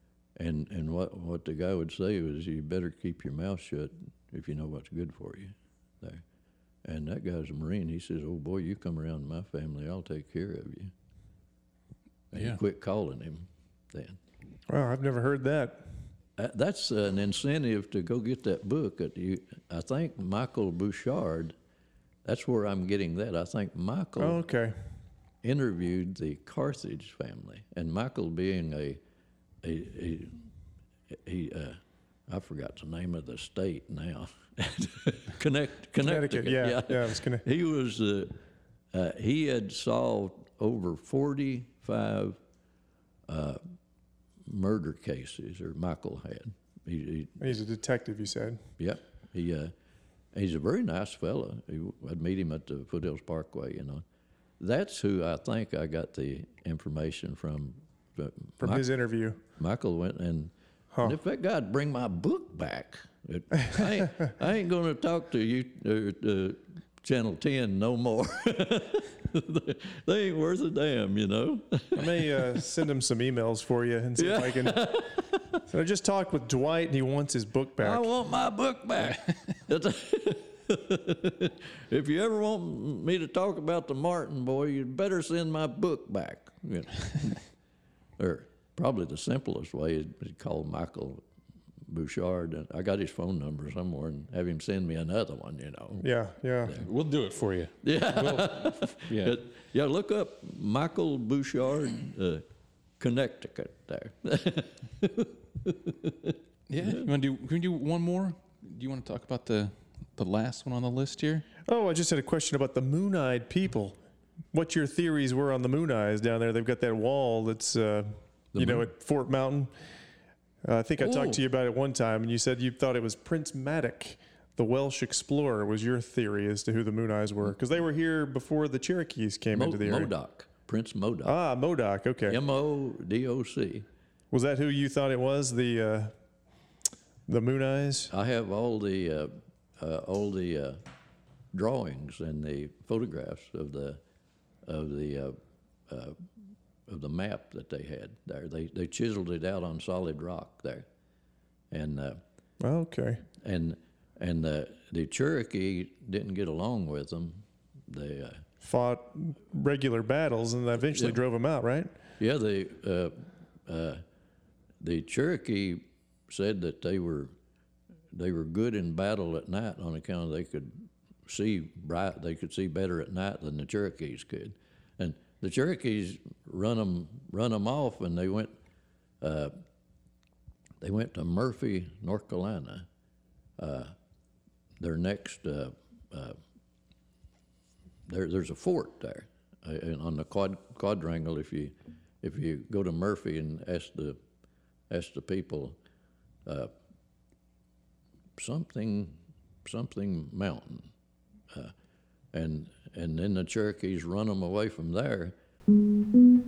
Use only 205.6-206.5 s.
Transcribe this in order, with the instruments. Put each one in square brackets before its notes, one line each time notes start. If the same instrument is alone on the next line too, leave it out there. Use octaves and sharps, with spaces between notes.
[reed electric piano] G#3
B3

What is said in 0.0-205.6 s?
And and what what the guy would say was, you better keep your mouth shut if you know what's good for you. There, and that guy's a Marine. He says, "Oh boy, you come around my family, I'll take care of you." And Yeah. he quit calling him then. Well, I've never heard that. Uh, That's an incentive to go get that book. I think Michael Bouchard. That's where I'm getting that. I think Michael Oh, okay. interviewed the Carthage family, and Michael being a, a, a he, uh, I forgot the name of the state now. Connect, Connecticut, yeah, yeah, it was Conne- He was, uh, uh, he had solved over forty-five uh, murder cases, or Michael had. He, he He's a detective, you said. Yep. He uh, he's a very nice fellow. He, I'd meet him at the Foothills Parkway. You know, that's who I think I got the information from. But From Mi- his interview. Michael went and And if that guy'd bring my book back, it, I, ain't, I ain't going to talk to you, uh, uh, Channel 10 no more. they ain't worth a damn, you know. I may uh, send him some emails for you and see if I can. So I just talked with Dwight and he wants his book back. I want my book back. if you ever want me to talk about the Martin boy, you'd better send my book back. You know. or probably the simplest way is to call Michael Bouchard. And I got his phone number somewhere and have him send me another one, you know. yeah, yeah. We'll do it for you. Yeah. Yeah. But, yeah, look up Michael Bouchard, uh, Connecticut there. Yeah. You want to do? Can we do one more? Do you want to talk about the the last one on the list here? Oh, I just had a question about the Moon Eyed people. What your theories were on the Moon Eyes down there? They've got that wall that's, uh, you know, at Fort Mountain. Uh, I think I Oh. talked to you about it one time, and you said you thought it was Prince Madoc, the Welsh explorer, was your theory as to who the Moon Eyes were, because they were here before the Cherokees came Mo- into the area. Modoc, Prince Modoc. Ah, Modoc. Okay. M O D O C. Was that who you thought it was? The uh, the Moon Eyes. I have all the uh, uh, all the uh, drawings and the photographs of the of the uh, uh, of the map that they had there. They they chiseled it out on solid rock there, and uh, okay. and and the the Cherokee didn't get along with them. They uh, Fought regular battles and eventually Yeah. drove them out, right? Yeah, the uh, uh, the Cherokee said that they were they were good in battle at night on account of they could see bright. They could see better at night than the Cherokees could, and the Cherokees run them run them off, and they went uh, they went to Murphy, North Carolina. Uh, their next uh, uh, there, there's a fort there uh, on the quad, quadrangle. If you if you go to Murphy and ask the ask the people uh, something something mountain, and and then the Cherokees run them away from there